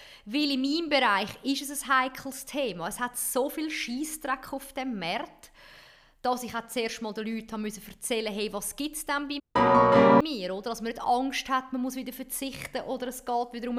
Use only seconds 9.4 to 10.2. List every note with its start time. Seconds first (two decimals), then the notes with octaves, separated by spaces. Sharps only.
9.55 B2 F#3 A#3 B5
9.75 C#6
9.92 C#3 G3 A#3 B5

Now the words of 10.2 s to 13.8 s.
mir? Oder dass man nicht Angst hat, man muss wieder verzichten oder es geht wieder um